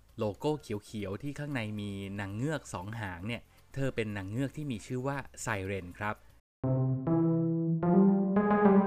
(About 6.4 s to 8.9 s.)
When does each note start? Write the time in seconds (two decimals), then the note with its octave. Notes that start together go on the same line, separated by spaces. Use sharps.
6.64 C3
7.07 E3
7.83 F3
7.94 G3
8.36 G#3
8.51 G#3
8.65 G3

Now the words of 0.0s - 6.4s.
โลโก้เขียวๆที่ข้างในมีนางเงือกสองหางเนี่ยเธอเป็นนางเงือกที่มีชื่อว่าไซเรนครับ